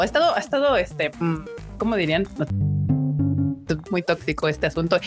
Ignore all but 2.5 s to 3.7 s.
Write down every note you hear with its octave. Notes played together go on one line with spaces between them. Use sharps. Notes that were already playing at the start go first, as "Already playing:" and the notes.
Already playing: G2
D3
D3 C4
G2 C#4
C#4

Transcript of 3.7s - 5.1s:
Muy tóxico este asunto.